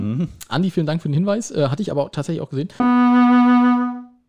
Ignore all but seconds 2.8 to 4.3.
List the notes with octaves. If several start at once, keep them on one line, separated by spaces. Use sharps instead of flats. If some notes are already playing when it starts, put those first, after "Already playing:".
Already playing: B3